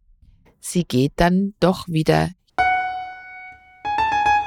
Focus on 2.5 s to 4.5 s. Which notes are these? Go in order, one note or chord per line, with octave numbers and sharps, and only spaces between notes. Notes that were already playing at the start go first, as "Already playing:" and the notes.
F#5
G#5
A5
G#5
G#5